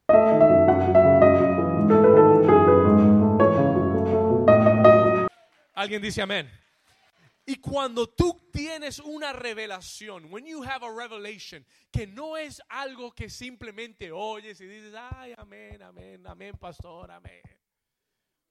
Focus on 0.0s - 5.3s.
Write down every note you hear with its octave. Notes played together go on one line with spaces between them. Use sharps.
D#5
A3 E5
D#3
E5
F#2
F#2 F#5
F#3
E5
C#3
F#2 D#5
F#2
E3
G#2
A4
A3
B4
D#3 A4
E3
F#2 G#4
F#2 B4
G#2
G#2
A3
E3 C#5
C#3
F#2
A3
A3
B2
A2 D#5
A2 D#5
F#3 D#5
F#3